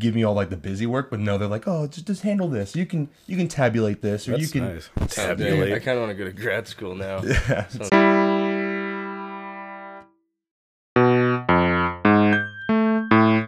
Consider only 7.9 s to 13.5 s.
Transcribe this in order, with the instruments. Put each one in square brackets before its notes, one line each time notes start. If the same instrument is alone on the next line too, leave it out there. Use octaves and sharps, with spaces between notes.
[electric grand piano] G3 E4
B2
F2
G#2
G6
A3
A2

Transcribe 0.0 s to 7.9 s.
give me all like the busy work, but no, they're like, oh, just just handle this. You can you can tabulate this, or That's you can nice. Dude, Tabulate. I kind of want to go to grad school now. Yeah, Sounds